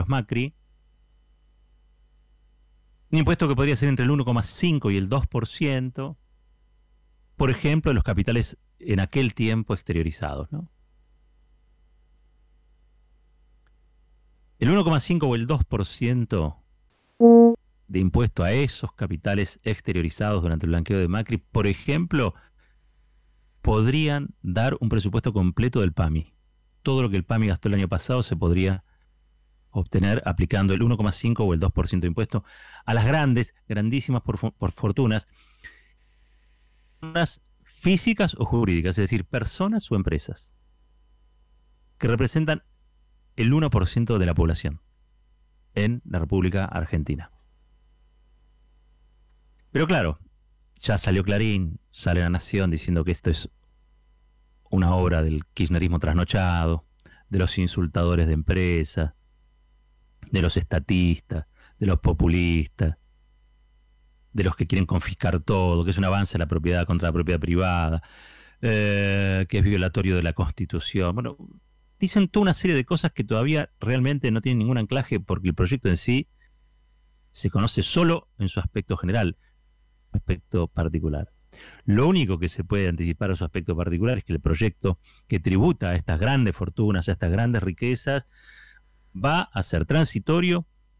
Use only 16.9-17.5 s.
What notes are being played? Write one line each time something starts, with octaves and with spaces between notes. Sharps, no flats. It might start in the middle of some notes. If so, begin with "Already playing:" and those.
A#3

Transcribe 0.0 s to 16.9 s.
los Macri, Un impuesto que podría ser entre el 1,5 y el 2%, por ejemplo, de los capitales en aquel tiempo exteriorizados. ¿no? El 1,5 o el 2%